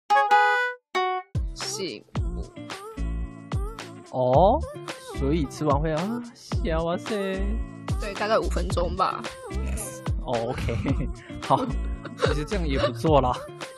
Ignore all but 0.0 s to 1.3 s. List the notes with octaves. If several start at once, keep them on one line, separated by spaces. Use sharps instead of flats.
G#4
C#5
G#4 B4
F#4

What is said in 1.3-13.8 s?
幸福。哦，所以吃完会啊，笑哇塞。对，大概五分钟吧。Oh, OK，好，其实这样也不错啦。